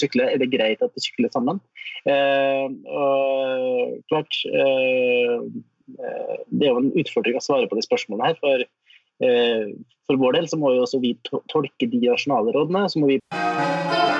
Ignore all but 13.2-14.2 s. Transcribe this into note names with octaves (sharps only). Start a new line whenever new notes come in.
F3 A#3 D#4
E3 C#4
E4 F4 A4
G3 C4 D4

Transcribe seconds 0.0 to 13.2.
og sykle? Er det greit at vi sykler sammen? Uh, og klart uh, det er jo en utfordring å svare på de spørsmålene her. for for vår del så må jo også vi tolke de nasjonale rådene, så må vi